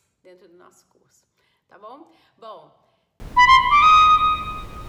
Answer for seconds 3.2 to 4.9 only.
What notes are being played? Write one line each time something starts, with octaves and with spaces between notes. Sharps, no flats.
B5
C6
D6
D#6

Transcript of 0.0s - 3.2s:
dentro do nosso curso, tá bom? Bom,